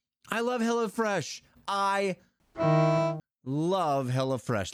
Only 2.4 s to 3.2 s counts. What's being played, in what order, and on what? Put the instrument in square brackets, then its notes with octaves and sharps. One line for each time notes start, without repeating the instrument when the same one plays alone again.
[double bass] D#3 [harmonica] E4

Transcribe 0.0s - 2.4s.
I love HelloFresh. I